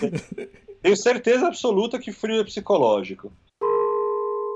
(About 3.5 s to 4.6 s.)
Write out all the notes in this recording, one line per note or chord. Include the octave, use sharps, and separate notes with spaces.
G#4 A#4 A5 B5 C6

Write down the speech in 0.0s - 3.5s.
Tenho certeza absoluta que frio é psicológico.